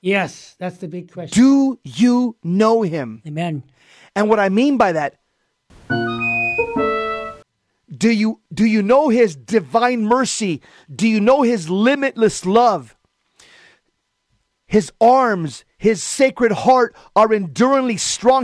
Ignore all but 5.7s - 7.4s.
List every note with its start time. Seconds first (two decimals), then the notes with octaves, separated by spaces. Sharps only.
5.90 A#2 F#6
6.07 D#6
6.20 D#7
6.58 A#4
6.76 A3 D5 E5